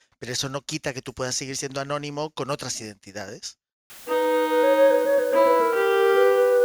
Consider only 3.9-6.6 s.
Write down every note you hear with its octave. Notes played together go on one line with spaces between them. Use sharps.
D#4 B4
B4
C#5
C#5
B4
C#5
B4
E4 C#5
B4
A#4
G4
B4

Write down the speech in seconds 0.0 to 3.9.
Pero eso no quita que tú puedas seguir siendo anónimo con otras identidades,